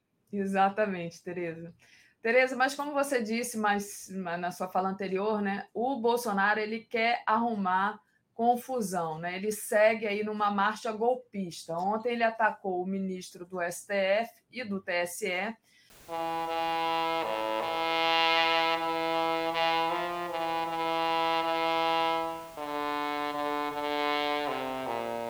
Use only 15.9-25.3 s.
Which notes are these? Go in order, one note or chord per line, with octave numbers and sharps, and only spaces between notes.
E3
E3
A2
E3
E3
E3
F3
E3
E3
E3
D3
D3
D3
C3
A#2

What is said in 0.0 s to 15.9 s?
Exatamente, Tereza. Tereza, mas como você disse mas na sua fala anterior, né, o Bolsonaro ele quer arrumar confusão, né? Ele segue aí numa marcha golpista. Ontem ele atacou o ministro do STF e do TSE,